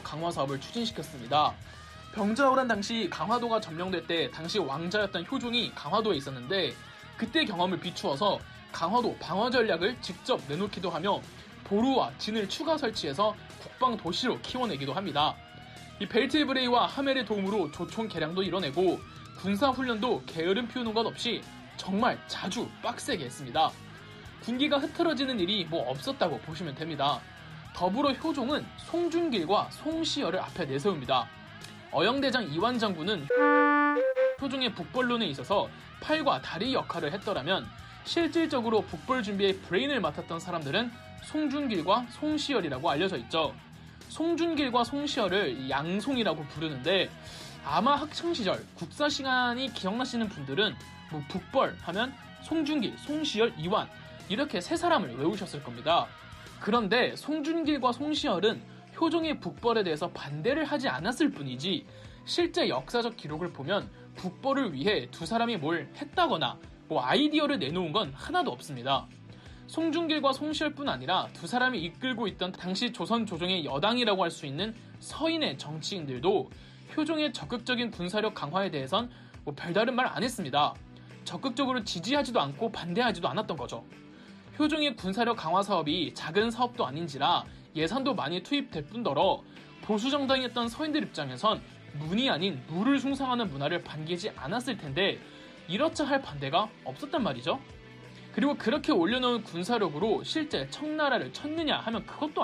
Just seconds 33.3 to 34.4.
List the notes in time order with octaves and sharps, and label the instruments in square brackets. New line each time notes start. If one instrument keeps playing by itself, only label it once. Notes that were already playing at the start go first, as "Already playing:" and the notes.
Already playing: [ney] B4
[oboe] D4
[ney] B4
C5
C5